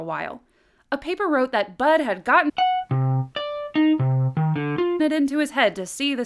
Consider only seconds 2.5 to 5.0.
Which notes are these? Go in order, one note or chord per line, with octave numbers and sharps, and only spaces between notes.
F#5
C3
D5
D#4
C3
D#3
D3
F4